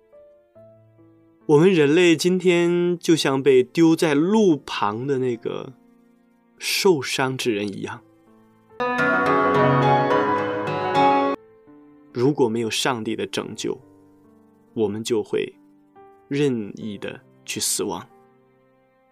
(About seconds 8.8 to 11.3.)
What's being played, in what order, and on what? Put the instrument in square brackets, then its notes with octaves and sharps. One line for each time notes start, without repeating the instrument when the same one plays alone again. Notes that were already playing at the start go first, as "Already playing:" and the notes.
Already playing: [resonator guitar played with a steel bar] B3
F#2
[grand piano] F#4
[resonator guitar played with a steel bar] F#2 [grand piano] G#4
[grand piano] B3 B4
[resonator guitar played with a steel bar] C#3 [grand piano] D#5
[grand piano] F#4 F#5
[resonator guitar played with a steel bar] C#4 [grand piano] G#4 G#5
[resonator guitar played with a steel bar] G#2 [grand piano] B4 B5
[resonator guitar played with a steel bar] G#2
F#3
[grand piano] F#5
[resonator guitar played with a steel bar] C#4 [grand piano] G#4 G#5